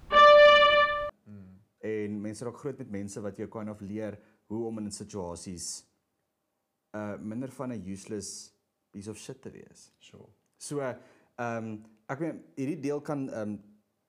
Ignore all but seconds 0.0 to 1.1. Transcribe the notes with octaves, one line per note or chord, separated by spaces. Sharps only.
D5